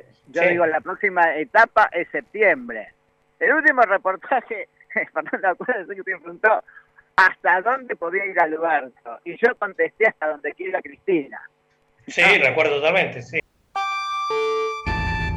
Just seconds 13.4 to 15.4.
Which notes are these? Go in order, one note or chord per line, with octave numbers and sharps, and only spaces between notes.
G5 D6
A4
D#1 G#1 E2 A5 D7